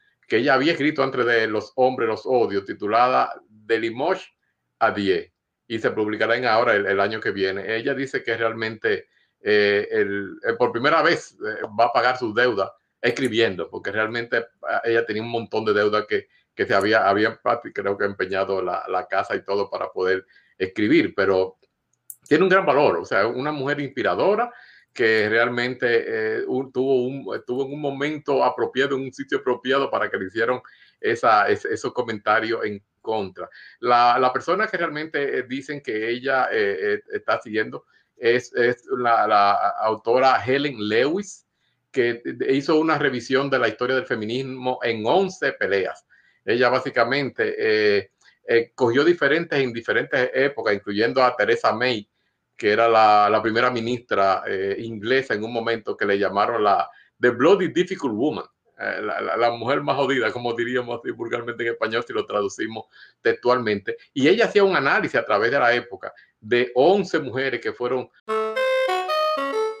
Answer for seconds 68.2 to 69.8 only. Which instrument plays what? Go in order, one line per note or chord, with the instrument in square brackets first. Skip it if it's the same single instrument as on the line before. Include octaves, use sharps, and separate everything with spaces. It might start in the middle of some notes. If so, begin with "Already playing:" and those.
[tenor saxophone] A3
C5
F#4
D#5
C#4
A4